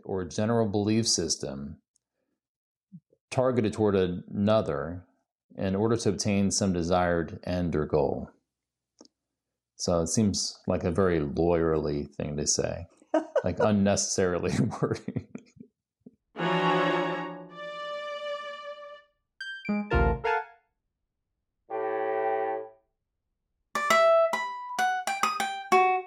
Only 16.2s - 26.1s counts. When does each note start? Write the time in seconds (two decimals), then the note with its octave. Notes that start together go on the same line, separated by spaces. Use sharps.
16.38 E3 F3 D4 F#4 C#5 A#5
17.53 D5
19.41 G6
19.65 G#3 D7
19.90 A1 D2 C3 F4 A#4 A5
20.24 A4 A#4 F5 F#5 G#5 A5
21.70 A2 G4
23.75 D5
23.90 E5
24.33 B5
24.79 F#5
25.07 G5
25.23 D#6
25.40 G5
25.72 F#4